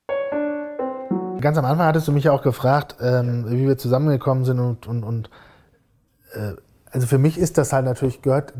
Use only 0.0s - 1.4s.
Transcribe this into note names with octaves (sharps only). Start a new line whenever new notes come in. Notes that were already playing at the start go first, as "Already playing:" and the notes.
C#5
D4
C4
F#3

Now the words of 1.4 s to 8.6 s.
ganz am Anfang hattest du mich ja auch gefragt, ähm, wie wir zusammengekommen sind und, und, und äh, also für mich ist das halt natürlich, gehört,